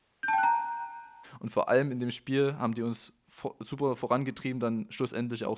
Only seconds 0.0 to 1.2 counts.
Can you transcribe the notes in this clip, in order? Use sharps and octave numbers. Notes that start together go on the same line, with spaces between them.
G6
A5
G5
F#6
A#5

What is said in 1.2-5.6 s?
Und vor allem in dem Spiel haben die uns vor, super vorangetrieben, dann schlussendlich auch